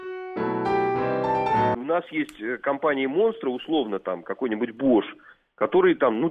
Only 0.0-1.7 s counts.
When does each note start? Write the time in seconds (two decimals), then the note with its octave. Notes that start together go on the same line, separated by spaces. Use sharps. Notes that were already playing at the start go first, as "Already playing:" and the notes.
Already playing: F#4 F#5
0.36 B2 F#3 A3 E4
0.65 G4 G5
0.94 C3 E3 G3 C4 D#4
1.24 A5
1.35 G5
1.46 A4 A5
1.53 A2 F#3 B3 D#4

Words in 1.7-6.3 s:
у нас есть э, компании монстры, условно там какой-нибудь Bosch, которые там, ну,